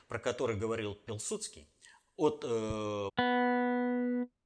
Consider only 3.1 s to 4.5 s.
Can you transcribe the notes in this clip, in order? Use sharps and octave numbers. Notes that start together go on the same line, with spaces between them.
B3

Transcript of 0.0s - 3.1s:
про который говорил Пилсудский, от э,